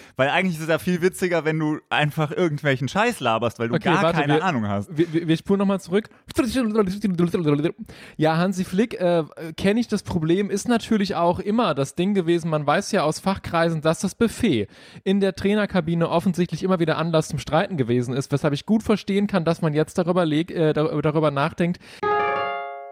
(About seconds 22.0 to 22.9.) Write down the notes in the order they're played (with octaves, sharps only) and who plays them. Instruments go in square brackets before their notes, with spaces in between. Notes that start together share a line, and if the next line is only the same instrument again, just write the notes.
[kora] G#4
F5
D5
C#5
F5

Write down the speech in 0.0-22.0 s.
Weil eigentlich ist es ja viel witziger, wenn du einfach irgendwelchen Scheiß laberst, weil du Okay, gar warte, keine wir- Ahnung hast. Wir, wir, wir spulen nochmal zurück. Ja, Hansi Flick, äh, kenne ich das Problem, ist natürlich auch immer das Ding gewesen, man weiß ja aus Fachkreisen, dass das Buffet in der Trainerkabine offensichtlich immer wieder Anlass zum Streiten gewesen ist, weshalb ich gut verstehen kann, dass man jetzt darüber, leg, äh, dar- darüber nachdenkt,